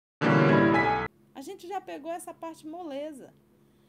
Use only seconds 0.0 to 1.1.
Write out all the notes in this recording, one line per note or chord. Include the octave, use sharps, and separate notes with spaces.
B2 D3 E3 G3 A#3 C#4
A1 G3 E4 G#6
B1 A4 G#5 B6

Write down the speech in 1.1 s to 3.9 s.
A gente já pegou essa parte moleza.